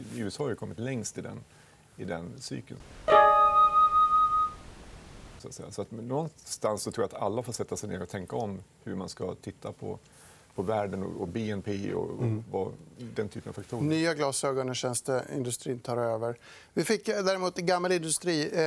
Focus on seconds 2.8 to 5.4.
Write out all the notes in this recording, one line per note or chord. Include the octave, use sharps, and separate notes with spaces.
G#4 D5 D#5 D#6